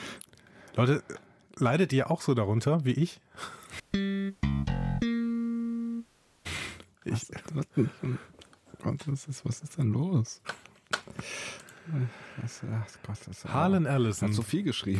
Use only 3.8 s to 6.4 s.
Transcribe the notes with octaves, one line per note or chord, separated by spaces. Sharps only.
G3
C#2
F1
A#3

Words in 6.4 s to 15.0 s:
Ich, was, was, was ist denn los? Was, ach Gott, das Harlan Ellison hat so viel geschrieben.